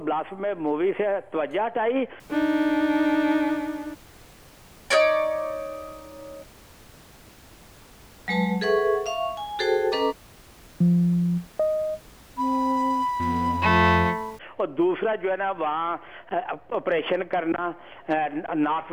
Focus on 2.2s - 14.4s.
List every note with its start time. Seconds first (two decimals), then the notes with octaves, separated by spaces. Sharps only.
2.30 D4 D#4
4.90 D#4 F#4 C#5 D5
8.28 F#3 G#3 B4 A5
8.61 G#4 A4 B4 E5 F#5 C#6
9.06 E5 F5 C#6
9.37 G#5
9.59 F#4 G#4 A4 C5 G5 A5
9.92 C#4 A4 B4 D#5 A#5 D6
10.80 F3
11.59 D#5
12.37 C4 B5
13.20 F2 B3
13.62 F3 A3